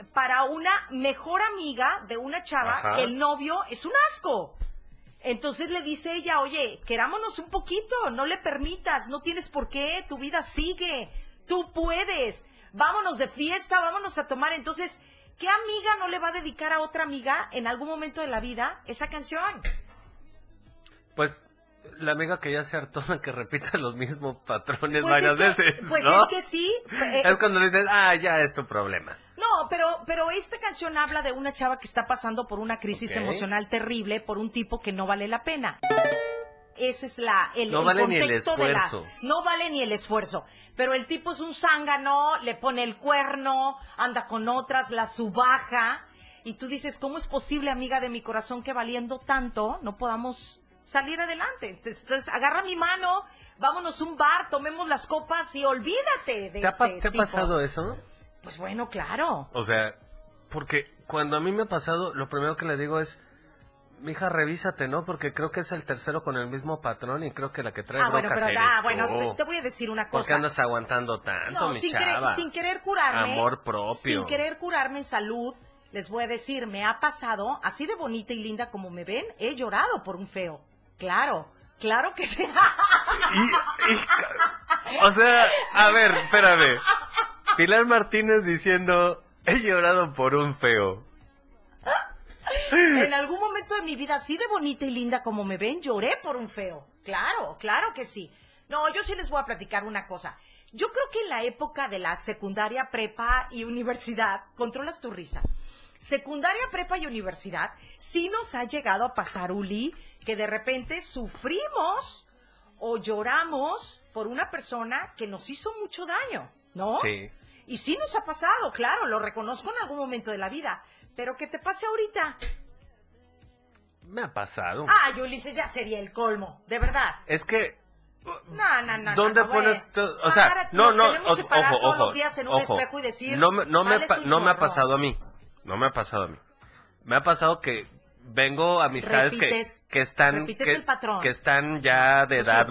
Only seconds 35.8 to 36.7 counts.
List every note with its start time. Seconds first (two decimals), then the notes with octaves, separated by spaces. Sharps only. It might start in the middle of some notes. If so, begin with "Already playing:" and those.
35.83 F#5
35.90 A4
35.97 E5
36.04 D5
36.11 A#4